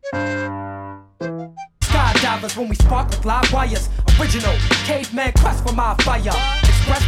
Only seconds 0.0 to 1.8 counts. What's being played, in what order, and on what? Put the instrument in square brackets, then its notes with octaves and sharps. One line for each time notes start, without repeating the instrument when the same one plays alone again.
[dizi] C#5
[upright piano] G2 [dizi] C5
[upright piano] E3 [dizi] C5
[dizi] F5
G5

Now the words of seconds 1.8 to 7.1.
skydivers when we spark with live wires. Original caveman quest for my fire. Express